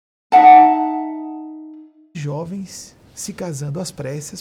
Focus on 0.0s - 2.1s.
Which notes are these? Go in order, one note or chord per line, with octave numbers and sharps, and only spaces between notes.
D#4 E5 F#5 A5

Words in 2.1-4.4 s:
jovens se casando às pressas